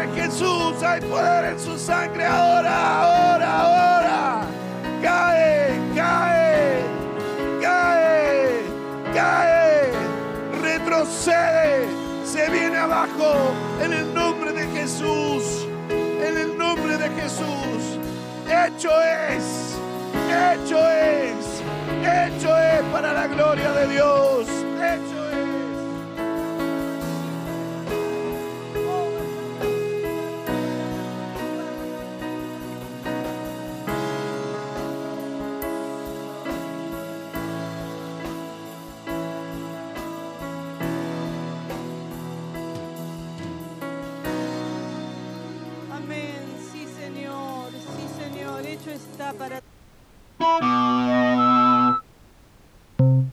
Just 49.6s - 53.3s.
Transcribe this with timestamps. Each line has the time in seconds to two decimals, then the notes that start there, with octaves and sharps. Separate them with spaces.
50.41 E4 B5
50.62 B2 D6
51.07 D#5
51.37 E6
52.99 C3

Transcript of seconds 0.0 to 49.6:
en Jesús, hay poder en su sangre ahora, ahora, ahora. Cae, cae, cae, cae, retrocede, se viene abajo en el nombre de Jesús, en el nombre de Jesús. Hecho es, hecho es, hecho es para la gloria de Dios. Hecho para